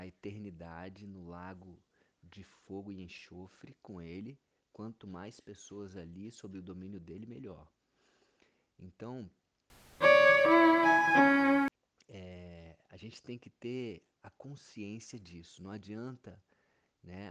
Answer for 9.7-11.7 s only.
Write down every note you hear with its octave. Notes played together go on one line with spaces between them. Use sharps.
C#5 D5
E4
G#5
C#4